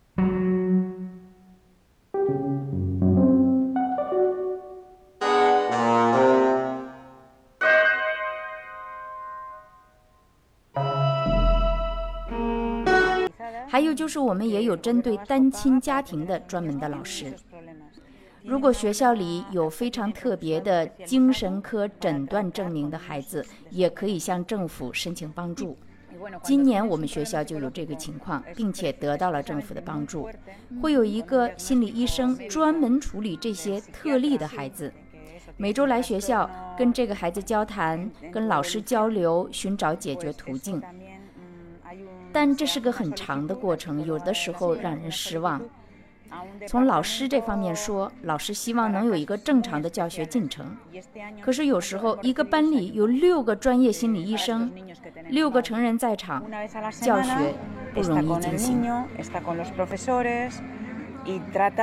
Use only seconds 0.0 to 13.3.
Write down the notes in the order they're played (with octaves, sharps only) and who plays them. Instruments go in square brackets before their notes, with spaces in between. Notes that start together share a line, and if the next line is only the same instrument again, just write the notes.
[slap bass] F#3
[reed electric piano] G4
C#3
F#2
F#2
C4
F#5
D5
F#4
[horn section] G#3 B3 D4 F#5
A#2
C3
[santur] C5 D#5 F#5
[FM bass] C#3 [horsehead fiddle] E5 B5
[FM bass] E1
[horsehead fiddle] G#3 A#3
[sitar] F#4 [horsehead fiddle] A4 B5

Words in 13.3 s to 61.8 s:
还有就是我们也有针对单亲家庭的专门的老师。”如果学校里有非常特别的精神科诊断证明的孩子，也可以向政府申请帮助。今年我们学校就有这个情况，并且得到了政府的帮助。会有一个心理医生专门处理这些特例的孩子，每周来学校跟这个孩子交谈，跟老师交流，寻找解决途径。但这是个很长的过程，有的时候让人失望。从老师这方面说，老师希望能有一个正常的教学进程。可是有时候，一个班里有六个专业心理医生，六个成人在场，教学不容易进行。